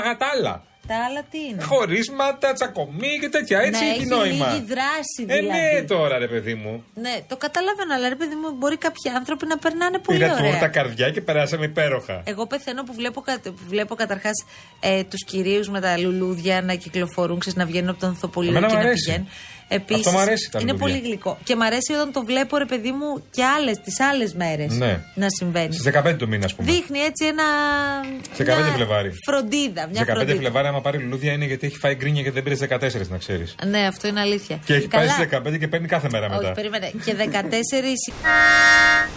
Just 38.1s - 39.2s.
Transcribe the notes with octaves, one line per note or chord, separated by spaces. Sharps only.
D#4 C#5 F5 A#5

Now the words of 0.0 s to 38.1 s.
γατάλα. Τα άλλα τι είναι; Χωρίσματα, τσακωμοί και τέτοια. Έτσι ναι, έχει έχει νόημα. λίγη δράση Ε, δηλαδή. ναι, τώρα ρε παιδί μου. Ναι, το καταλαβαίνω, αλλά ρε παιδί μου, μπορεί κάποιοι άνθρωποι να περνάνε πολύ Πήρα ωραία. τούρτα καρδιά και περάσαμε υπέροχα. Εγώ πεθαίνω που βλέπω, κα- που βλέπω καταρχάς ε, τους κυρίους με τα λουλούδια να κυκλοφορούν, ξέρεις, να βγαίνουν από τον Ανθοπολείο Εμένα και μ' να αρέσει. πηγαίνουν. Επίσης, Αυτό μ' αρέσει τα Είναι λουλούδια. πολύ γλυκό. Και μ' αρέσει όταν το βλέπω, ρε παιδί μου, και άλλες, τις άλλες μέρες Ναι. να συμβαίνει. Στις 15 του μήνα, ας πούμε. Δείχνει έτσι ένα. Σε μια 15 Φλεβάρι. Φροντίδα. Μια 15 φροντίδα. Φλεβάρι, άμα πάρει λουλούδια, είναι γιατί έχει φάει γκρίνια και δεν πήρε 14, να ξέρεις. Ναι, αυτό είναι αλήθεια. Και έχει Καλά. πάει στις 15 και παίρνει κάθε μέρα μετά. Όχι, περίμενε. Και 14